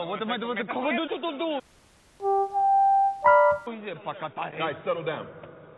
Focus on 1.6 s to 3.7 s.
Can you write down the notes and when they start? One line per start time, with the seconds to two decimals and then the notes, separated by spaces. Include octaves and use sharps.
2.22 G4
2.55 G5
3.24 D5 A#5 B5 F6